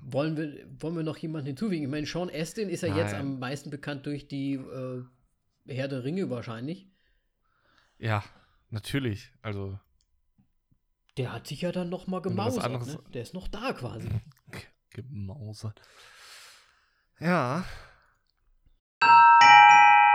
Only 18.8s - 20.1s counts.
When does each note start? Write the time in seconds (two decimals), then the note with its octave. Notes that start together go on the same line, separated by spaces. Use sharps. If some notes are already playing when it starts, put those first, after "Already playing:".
19.01 A#5 E6 G6 E7
19.41 G#5 G6 A#6 B6 D7 F#7
19.69 B6 D#7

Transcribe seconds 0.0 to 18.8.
Wollen wir, wollen wir noch jemanden hinzufügen? Ich meine, Sean Astin ist ja jetzt Nein. am meisten bekannt durch die äh, Herr der Ringe wahrscheinlich. Ja, natürlich. Also, Der hat sich ja dann noch mal gemausert. Ne? Der ist noch da quasi. gemausert. Ja.